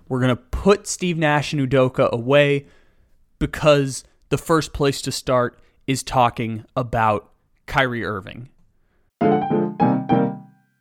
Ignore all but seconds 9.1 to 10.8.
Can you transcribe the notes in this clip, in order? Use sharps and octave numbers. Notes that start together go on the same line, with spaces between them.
D3 F3 G#3 F5
F#5
G5
D3 F3 G#3
C3 D#3 G3 A#3 G#5
C3 D#3 G3 A#3 G5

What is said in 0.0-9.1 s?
We're going to put Steve Nash and Udoka away because the first place to start is talking about Kyrie Irving.